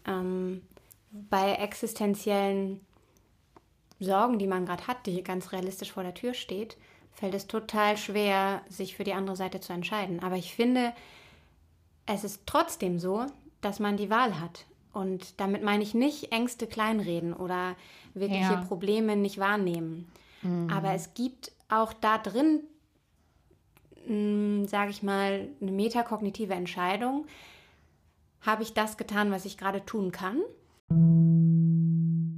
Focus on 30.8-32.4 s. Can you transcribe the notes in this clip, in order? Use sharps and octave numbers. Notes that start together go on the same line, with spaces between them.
E3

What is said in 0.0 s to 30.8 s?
Ähm, bei existenziellen Sorgen, die man gerade hat, die ganz realistisch vor der Tür steht, fällt es total schwer, sich für die andere Seite zu entscheiden. Aber ich finde, es ist trotzdem so, dass man die Wahl hat. Und damit meine ich nicht Ängste kleinreden oder wirkliche ja. Probleme nicht wahrnehmen. Mhm. Aber es gibt auch da drin, hm, sage ich mal, eine metakognitive Entscheidung. Habe ich das getan, was ich gerade tun kann?